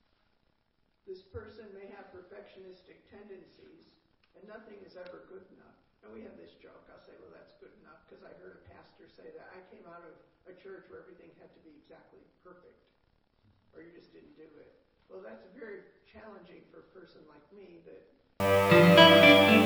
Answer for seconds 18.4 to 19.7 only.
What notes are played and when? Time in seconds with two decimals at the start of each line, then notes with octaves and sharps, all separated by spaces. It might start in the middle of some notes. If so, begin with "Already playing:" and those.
Already playing: G2
18.71 F3
18.98 E4
19.23 D4
19.48 A3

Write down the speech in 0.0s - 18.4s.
this person may have perfectionistic tendencies, and nothing is ever good enough. And we have this joke. I'll say, well, that's good enough because I heard a pastor say that I came out of a church where everything had to be exactly perfect, or you just didn't do it. Well, that's very challenging for a person like me that,